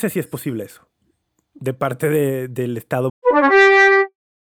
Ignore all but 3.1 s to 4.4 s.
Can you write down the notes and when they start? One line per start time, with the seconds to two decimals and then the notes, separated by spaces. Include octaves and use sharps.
3.24 B4
3.32 D4
3.40 C#4
3.49 G4